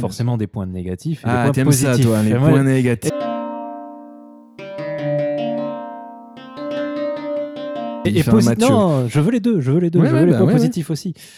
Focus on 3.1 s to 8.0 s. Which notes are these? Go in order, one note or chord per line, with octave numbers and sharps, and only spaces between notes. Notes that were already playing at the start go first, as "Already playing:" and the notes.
Already playing: C4 D4
A#3
G3
D#3
D3
D3
A#3
C4
C4
D4
C4
D4
D#4
D4
D4
C4
A#3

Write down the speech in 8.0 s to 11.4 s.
et, et hein, non, je veux les deux, je veux les deux, Ouais, je ouais, veux les bah points positifs aussi.